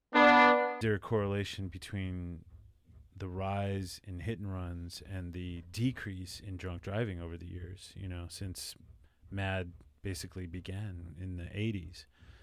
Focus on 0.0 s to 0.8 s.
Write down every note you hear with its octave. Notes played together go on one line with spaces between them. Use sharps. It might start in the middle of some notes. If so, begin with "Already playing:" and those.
B3 D4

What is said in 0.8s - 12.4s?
there a correlation between the rise in hit and runs and the decrease in drunk driving over the years you know since MADD basically began in the 80s